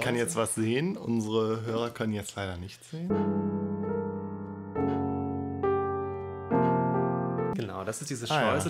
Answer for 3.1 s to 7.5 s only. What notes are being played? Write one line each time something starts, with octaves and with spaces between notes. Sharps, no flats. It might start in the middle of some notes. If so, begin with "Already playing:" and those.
Already playing: G2 E3 G#3 A4
A4
A#4
F#2 C#3 F#3 A3 A4
G4
C3 F3 A#3
G4
A4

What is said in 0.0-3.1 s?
Ich kann jetzt was sehen, unsere Hörer können jetzt leider nichts sehen.